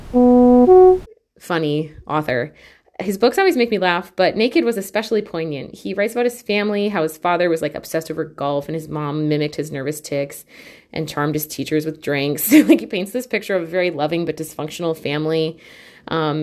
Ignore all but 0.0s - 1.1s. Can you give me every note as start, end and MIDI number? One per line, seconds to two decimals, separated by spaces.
0.15 0.63 59
0.67 0.93 66